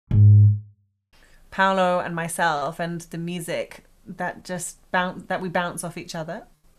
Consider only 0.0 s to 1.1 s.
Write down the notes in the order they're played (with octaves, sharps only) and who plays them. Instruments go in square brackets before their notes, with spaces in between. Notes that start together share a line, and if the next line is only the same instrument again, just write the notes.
[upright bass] G#2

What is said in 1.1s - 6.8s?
Paolo and myself and the music that just bounce that we bounce off each other.